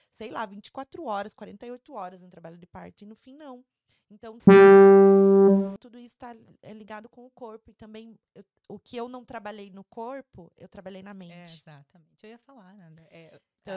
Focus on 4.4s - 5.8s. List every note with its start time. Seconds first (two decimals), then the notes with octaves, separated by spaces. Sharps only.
4.47 G3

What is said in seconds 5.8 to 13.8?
tudo isso está é ligado com o corpo. E também, eu, o que eu não trabalhei no corpo, eu trabalhei na mente. É, exatamente. Eu ia falar, Nanda. É, então,